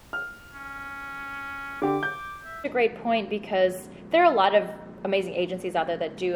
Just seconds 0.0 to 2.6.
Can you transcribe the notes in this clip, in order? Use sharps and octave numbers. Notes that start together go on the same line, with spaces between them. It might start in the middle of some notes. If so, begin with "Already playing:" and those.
F6
C#4
D3 G4 D6
G6
E5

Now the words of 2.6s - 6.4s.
a great point because there are a lot of amazing agencies out there that do